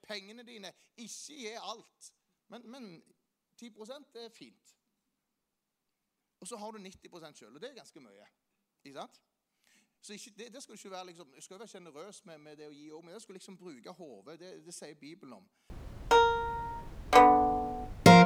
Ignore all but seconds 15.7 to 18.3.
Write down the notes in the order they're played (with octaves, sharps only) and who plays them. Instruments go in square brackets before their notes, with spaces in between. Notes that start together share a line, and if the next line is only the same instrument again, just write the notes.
[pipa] A#4
D3 B3
[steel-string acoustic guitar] F3 A#4 C5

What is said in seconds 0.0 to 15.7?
Pengene dine Ikke gi alt. Men, men 10 det er fint. Og så har du 90% sjøl, og det er ganske mye. Ikke sant? Så ikke, det, det, skal du ikke være liksom, skal være sjenerøs med, med, det å gi òg, men det skal liksom bruke hodet. Det, det, sier Bibelen om,